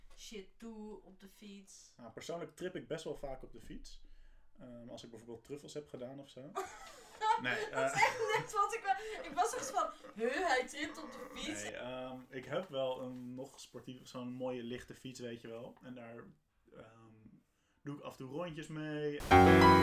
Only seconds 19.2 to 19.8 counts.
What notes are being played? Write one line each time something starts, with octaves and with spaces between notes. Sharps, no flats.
F#2 G5
E3
B5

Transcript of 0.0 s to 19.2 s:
shit toe op de fiets? Nou, persoonlijk trip ik best wel vaak op de fiets. Ehm, als ik bijvoorbeeld truffels heb gedaan of zo. Nee, Dat eh, is echt net wat ik Ik was echt van, huh, hij tript op de fiets. Nee, ehm, ik heb wel een nog sportief, zo'n mooie lichte fiets, weet je wel. En daar ehm, doe ik af en toe rondjes mee.